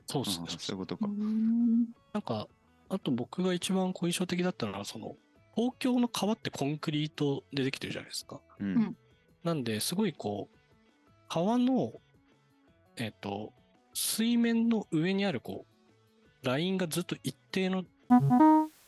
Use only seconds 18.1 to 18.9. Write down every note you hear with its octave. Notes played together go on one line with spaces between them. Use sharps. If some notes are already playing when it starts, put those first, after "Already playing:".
B3
C#3
B3
D#4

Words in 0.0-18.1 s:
そうですね。そういうことうかん。なんか、あと僕が一番こう印象的だったのは、その、東京の川ってコンクリートでできてるじゃないですか。うん。うん。なんで、すごいこう、川の、えっ、と、水面の上にあるこう、ラインがずっと一定の